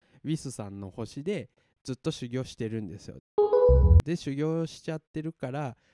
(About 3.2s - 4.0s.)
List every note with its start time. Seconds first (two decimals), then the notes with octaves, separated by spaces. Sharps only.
3.38 G#4
3.53 B4
3.69 C2
3.83 F2